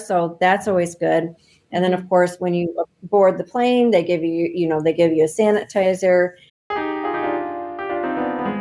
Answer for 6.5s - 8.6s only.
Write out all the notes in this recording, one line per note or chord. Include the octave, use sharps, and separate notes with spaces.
G#4
D#4 G4
F4 G#4
D#4 G4
D4 F4
G4
D4 F4
C4 D#4
B3 D4
B3
G#3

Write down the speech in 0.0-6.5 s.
So that's always good. And then, of course, when you board the plane, they give you, you know, they give you a sanitizer